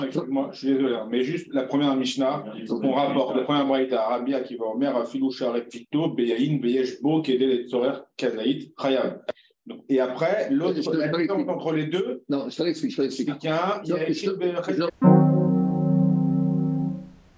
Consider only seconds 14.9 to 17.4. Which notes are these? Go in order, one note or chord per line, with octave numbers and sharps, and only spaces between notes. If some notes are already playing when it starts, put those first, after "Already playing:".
D#3 F#3 C4